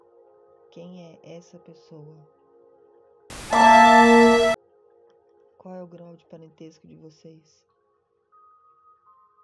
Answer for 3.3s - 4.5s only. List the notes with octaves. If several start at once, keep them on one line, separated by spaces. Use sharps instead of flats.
A#3 E5 A5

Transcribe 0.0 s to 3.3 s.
Quem é essa pessoa?